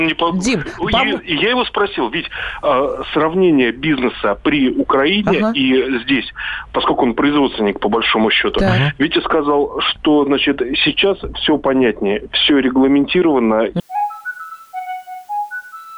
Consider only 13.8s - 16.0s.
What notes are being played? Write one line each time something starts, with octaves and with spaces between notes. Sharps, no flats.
F#5
G#5
E6
F#6
E6
E6
F#5
F#5
F#5
G#5
F#6
E6